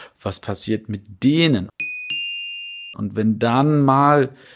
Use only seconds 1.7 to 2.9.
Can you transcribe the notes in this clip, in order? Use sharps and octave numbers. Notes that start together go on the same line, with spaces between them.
D#7
F7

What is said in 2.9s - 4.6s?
Und wenn dann mal